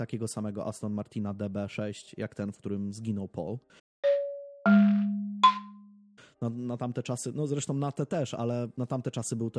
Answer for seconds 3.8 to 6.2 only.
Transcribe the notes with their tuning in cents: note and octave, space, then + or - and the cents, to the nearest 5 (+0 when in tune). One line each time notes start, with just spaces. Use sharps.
C#5 +35
G#3 -30
C6 -20